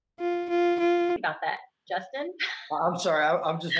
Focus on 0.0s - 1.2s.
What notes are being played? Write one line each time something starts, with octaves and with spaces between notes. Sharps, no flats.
F4
F4
F4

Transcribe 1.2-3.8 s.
about that. Justin? I'm sorry. I, am just